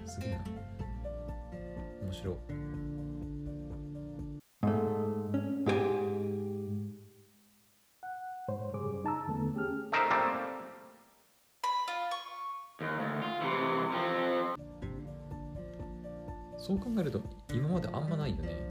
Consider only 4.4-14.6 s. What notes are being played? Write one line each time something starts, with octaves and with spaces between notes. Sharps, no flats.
G#2 A3
C#4
G#2 G4 A#4 G#5
F#5
G#2 C5 C#5
F#2 C#3 G3 G#4 D6
D#4 A5 A#5 E6
E2 D3 A3 B3
C#4 G4 G#4 F6
A3 D#4 A#4 C5 E5
G3 A3 A#3 C4
B5
F4
C#6
D#2
D2
F4
C3 E3
F3 C4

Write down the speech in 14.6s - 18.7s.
そう考えると今まであんまないよね。